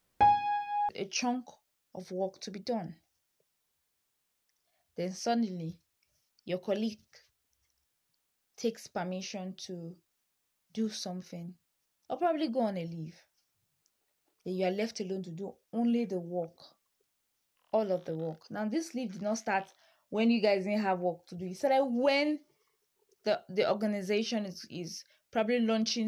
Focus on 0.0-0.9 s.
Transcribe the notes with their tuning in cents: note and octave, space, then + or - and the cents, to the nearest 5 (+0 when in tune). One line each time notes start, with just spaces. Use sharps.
G#5 -15